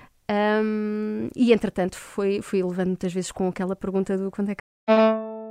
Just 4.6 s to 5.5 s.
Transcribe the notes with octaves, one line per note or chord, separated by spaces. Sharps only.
A3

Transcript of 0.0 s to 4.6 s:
Ahm, e entretanto foi, fui levando muitas vezes com aquela pergunta do quando é que